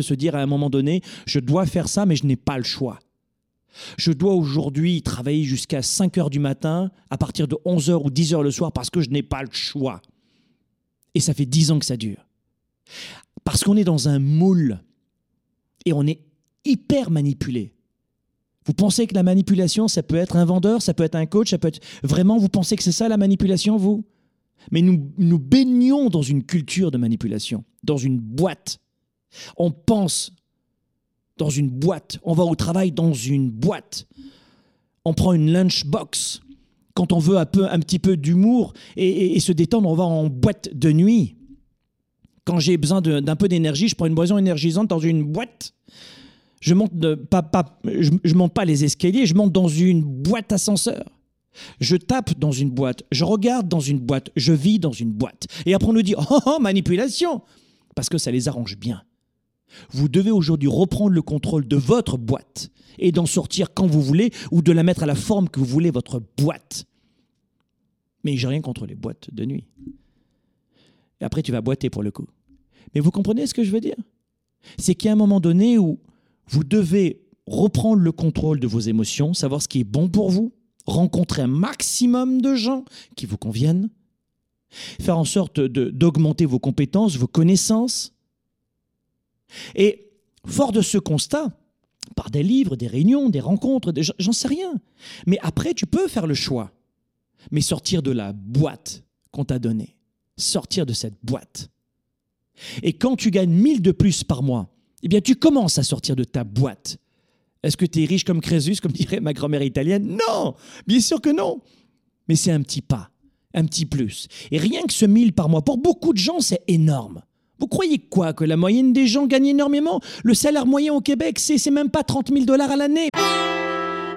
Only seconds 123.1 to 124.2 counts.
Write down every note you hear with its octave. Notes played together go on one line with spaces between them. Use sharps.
F2 E4 G4